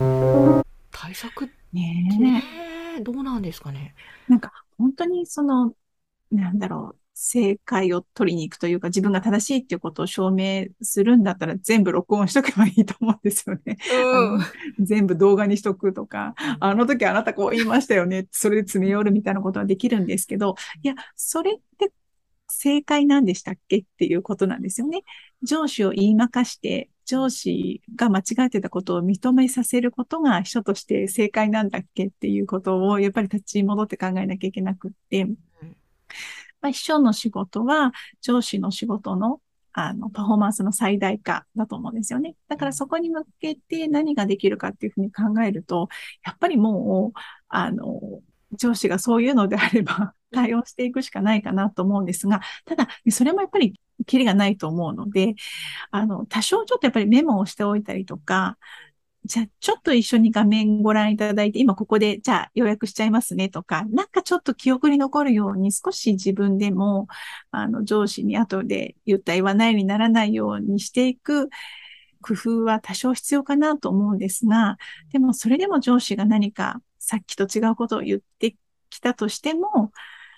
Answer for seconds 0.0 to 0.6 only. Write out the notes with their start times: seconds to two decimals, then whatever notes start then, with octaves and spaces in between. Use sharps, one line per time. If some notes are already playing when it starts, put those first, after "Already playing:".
Already playing: C3
0.22 C4
0.34 C#4
0.46 D#4